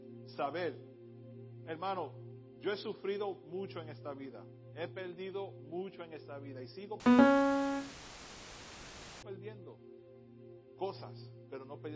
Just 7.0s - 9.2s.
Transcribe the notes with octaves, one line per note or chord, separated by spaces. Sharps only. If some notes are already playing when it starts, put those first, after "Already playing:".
B3
C#4